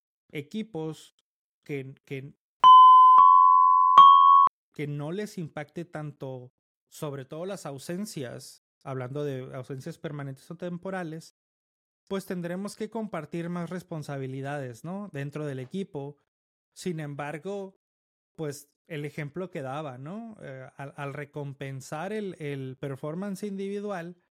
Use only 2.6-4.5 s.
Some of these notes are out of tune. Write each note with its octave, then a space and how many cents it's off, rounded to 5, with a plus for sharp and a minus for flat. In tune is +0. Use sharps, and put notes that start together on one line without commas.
C6 -45
C#6 +0
C#6 -5